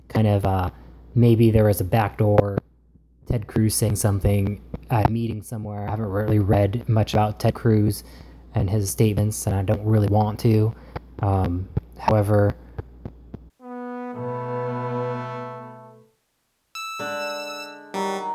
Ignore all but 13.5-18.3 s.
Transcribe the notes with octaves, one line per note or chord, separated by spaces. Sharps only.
B3
B2 A3 B3
E6
D3 G#3 D5
D#3 F#3 G3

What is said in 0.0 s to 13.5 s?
kind of uh, maybe there was a backdoor. Ted Cruz saying something at a meeting somewhere. I haven't really read much about Ted Cruz and his statements, and I don't really want to. Um, however,